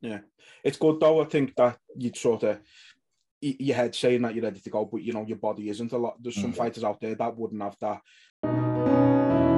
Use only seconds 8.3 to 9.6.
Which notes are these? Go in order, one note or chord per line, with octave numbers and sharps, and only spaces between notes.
B2 D#4
B3
B2 C#4
E2 E4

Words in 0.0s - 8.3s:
Yeah. It's good though. I think that you'd sort of your head saying that you're ready to go, but you know your body isn't. A lot. There's some Mm. fighters out there that wouldn't have that